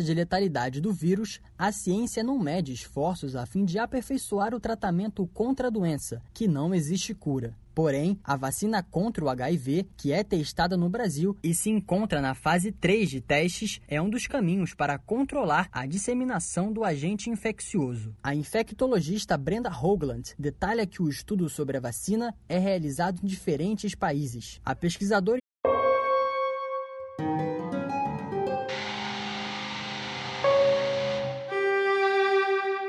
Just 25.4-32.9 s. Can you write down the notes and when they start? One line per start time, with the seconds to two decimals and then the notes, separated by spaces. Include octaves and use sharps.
25.65 C5 C#6
27.19 D#3
27.39 B4
27.59 F3
27.72 C#4
27.89 G#5
28.05 D2
28.19 D2
28.32 G4
28.47 C5
28.69 G#2 C3
30.44 C#5
31.50 G4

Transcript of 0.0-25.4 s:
de letalidade do vírus, a ciência não mede esforços a fim de aperfeiçoar o tratamento contra a doença, que não existe cura. Porém, a vacina contra o HIV, que é testada no Brasil e se encontra na fase 3 de testes, é um dos caminhos para controlar a disseminação do agente infeccioso. A infectologista Brenda Hoagland detalha que o estudo sobre a vacina é realizado em diferentes países. A pesquisadora